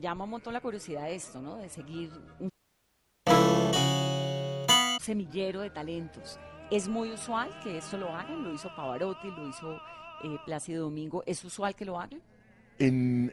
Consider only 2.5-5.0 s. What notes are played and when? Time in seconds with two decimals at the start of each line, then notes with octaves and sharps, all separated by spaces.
3.27 C#2 E3 F3 A3 E4
3.73 C#3 F#4
4.69 B3 F5 B5 C#6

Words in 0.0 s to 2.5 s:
llama un montón la curiosidad esto, ¿no? De seguir un